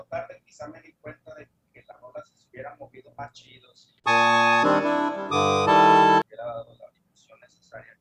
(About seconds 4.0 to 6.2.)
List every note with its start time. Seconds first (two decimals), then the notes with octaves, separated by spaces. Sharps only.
4.07 A#2 G#5 A5 C#6 D#6
4.64 D#3 G3 C4 D4
4.84 D4 E4
5.16 G3
5.31 G2 D3 D6 D#6
5.67 D#3 G3 E4 A4 A5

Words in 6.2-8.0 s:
hubiera dado la necesaria